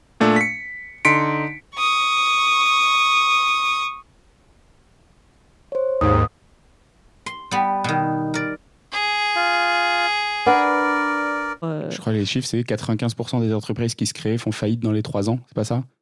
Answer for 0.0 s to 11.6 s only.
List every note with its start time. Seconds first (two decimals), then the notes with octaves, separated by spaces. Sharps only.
0.20 A#2 A3 D4
0.36 B6 C#7
1.05 D3 D#4 C6 B6 C#7 D7
1.76 C#6 D#6
5.72 C5 C#5
6.01 D#2 G#2 D#6
7.26 C6
7.51 G3 B3
7.84 B2 D#3
8.34 A#4 D5
8.93 G#4
9.35 F4
10.46 D4 A#4 B4 D5 F#5